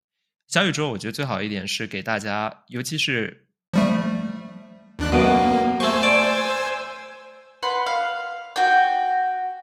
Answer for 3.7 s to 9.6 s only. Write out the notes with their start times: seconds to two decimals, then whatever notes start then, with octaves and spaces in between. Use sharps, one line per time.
3.73 F3 G3 A3
4.99 D#2 D4 F#6
5.12 F#2 B2 A#3
5.80 A3 C5 G#5 C#6 E6
6.03 D5
7.63 B4 F#5 C6
7.86 F5
8.56 F#4 G5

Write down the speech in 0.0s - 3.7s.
小宇宙我觉得最好一点是给大家，尤其是